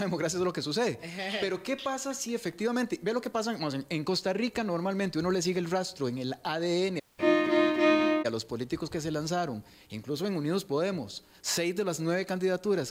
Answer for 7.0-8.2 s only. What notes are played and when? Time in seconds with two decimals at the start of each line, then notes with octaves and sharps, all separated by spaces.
7.20 D#4 F4
7.49 D#4 F4
7.79 D#4 F4